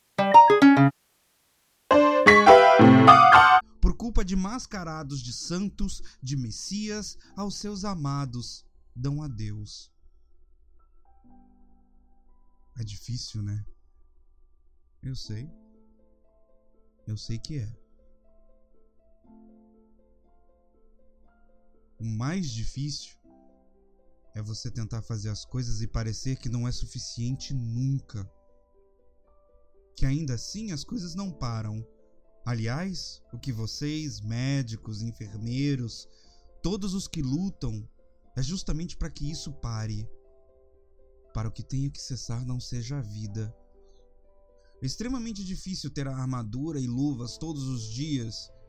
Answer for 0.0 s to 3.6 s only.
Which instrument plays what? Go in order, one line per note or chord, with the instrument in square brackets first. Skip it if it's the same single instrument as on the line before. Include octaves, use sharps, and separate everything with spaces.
[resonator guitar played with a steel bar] G3
A#5
G#4
C#4
C#3
[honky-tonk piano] D4 C5
G#3 C#6 B6
G4 B4 E5 F5 G5
A2 C3 C4
F5 F#5 D6 D#6
F#5 A5 C6 F6 G6